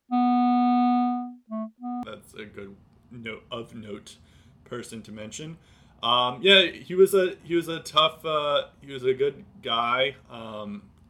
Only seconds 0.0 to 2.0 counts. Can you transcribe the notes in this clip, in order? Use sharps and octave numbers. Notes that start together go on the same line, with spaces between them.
B3
A3
B3